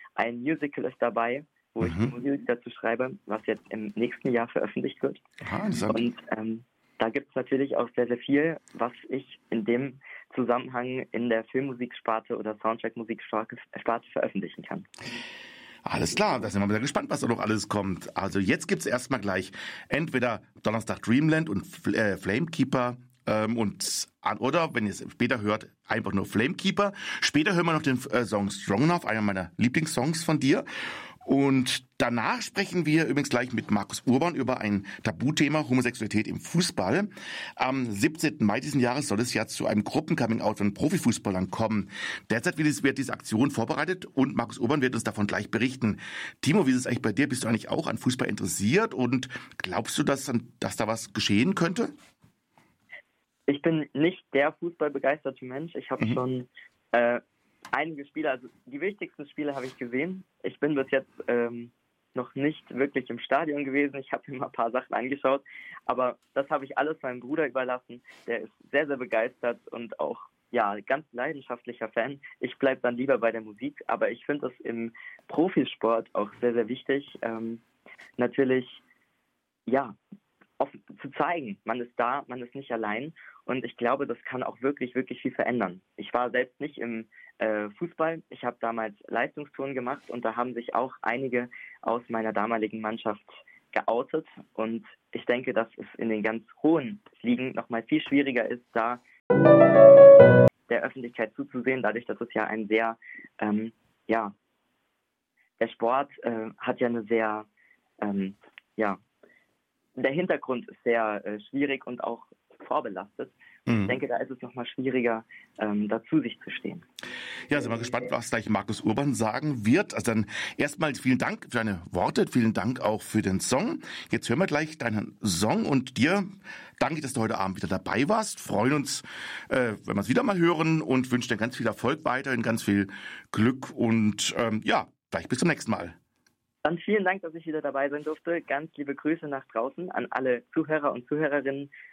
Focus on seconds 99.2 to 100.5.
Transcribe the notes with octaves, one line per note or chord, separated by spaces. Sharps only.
C#3 E3 G3 B4
D5
E5
C#5
C#5
B2 F#3 B4